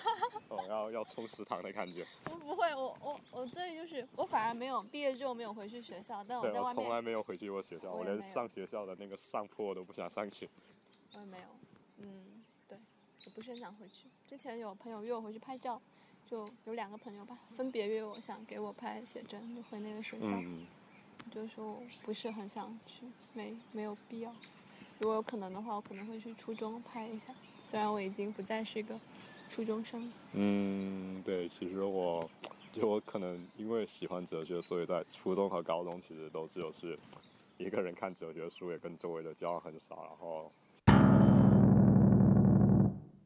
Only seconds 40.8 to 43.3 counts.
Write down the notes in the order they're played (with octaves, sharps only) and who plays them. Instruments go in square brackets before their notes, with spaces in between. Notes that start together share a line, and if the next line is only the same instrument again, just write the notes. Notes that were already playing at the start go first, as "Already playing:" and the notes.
[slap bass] D1 C2